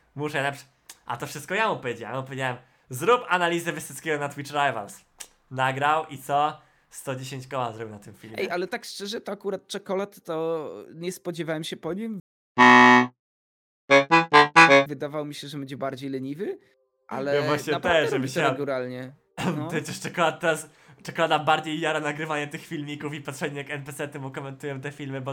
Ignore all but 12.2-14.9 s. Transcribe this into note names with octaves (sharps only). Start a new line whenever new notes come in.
B2
C#3
E3
D3
E3
C#3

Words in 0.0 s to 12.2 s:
muszę. A to wszystko ja mu powiedziałem. Ja mu powiedziałem, zrób analizę Wysockiego na Twitch Rivals. Nagrał i co? 110 koła zrobił na tym filmie. Ej, ale tak szczerze, to akurat czekolad to nie spodziewałem się po nim.